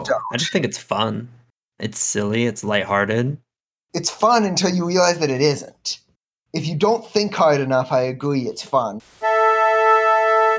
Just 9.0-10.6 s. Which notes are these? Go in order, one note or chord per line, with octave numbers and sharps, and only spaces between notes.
A4 E5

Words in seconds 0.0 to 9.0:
Don't. I just think it's fun. It's silly, it's lighthearted. It's fun until you realize that it isn't. If you don't think hard enough, I agree, it's fun.